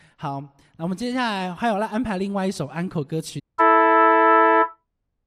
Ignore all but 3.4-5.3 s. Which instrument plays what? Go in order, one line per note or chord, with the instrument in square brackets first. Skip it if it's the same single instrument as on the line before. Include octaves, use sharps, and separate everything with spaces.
[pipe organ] E4 A4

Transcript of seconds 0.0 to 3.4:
好，那我们接下来还有来安排另外一首安口歌曲。